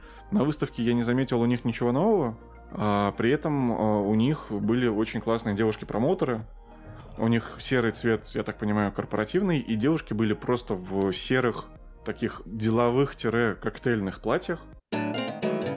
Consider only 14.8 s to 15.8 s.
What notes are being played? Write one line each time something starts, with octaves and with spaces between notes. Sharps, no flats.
A2 F#3 D4 G#5 A5
C4 G#4 F5
G#2 D#3
D#3 E3 F#3 G#3 A3
G2 C#3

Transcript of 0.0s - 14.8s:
На выставке я не заметил у них ничего нового, а при этом э, у них были очень классные девушки-промоутеры, у них серый цвет, я так понимаю, корпоративный, и девушки были просто в серых таких деловых-коктейльных платьях.